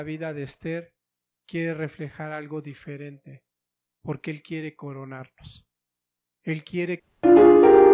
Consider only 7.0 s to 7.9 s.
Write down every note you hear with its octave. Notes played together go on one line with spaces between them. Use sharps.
D4 F4
F4 G#4
G4 A#4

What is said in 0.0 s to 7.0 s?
vida de Esther quiere reflejar algo diferente porque Él quiere coronarnos. Él quiere